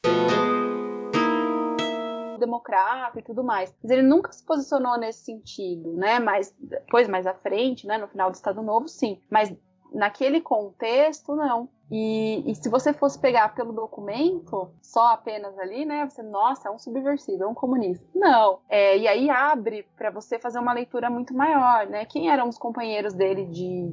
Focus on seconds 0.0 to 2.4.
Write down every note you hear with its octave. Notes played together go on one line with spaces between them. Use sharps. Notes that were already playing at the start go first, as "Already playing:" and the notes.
B2 F3 A3 B3
G#3 B3 C5 D#5
A#3 D#4 E4
E5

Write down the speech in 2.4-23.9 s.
democrata e tudo mais. Mas ele nunca se posicionou nesse sentido, né? Mas depois, mais à frente, né? No final do Estado Novo, sim. Mas naquele contexto, não. E, e, se você fosse pegar pelo documento, só apenas ali, né? Você, nossa, é um subversivo, é um comunista. Não. É, e aí abre para você fazer uma leitura muito maior, né? Quem eram os companheiros dele de,